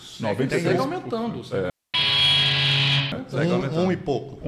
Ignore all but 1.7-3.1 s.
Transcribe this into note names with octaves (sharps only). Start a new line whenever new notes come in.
C#3 E4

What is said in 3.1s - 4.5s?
aumentando. Segue Um, aumentando. um e pouco.